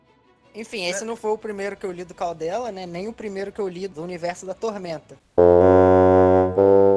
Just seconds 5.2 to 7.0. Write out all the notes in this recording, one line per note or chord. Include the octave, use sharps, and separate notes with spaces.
F2
F#2
G2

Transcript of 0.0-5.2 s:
Enfim, esse não foi o primeiro que eu li do Caldela, né? Nem o primeiro que eu li do universo da Tormenta.